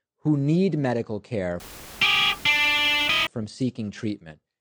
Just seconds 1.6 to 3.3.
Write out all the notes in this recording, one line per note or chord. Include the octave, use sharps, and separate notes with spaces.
G4 G#4
D4
E4 D#5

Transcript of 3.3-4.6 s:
from seeking treatment.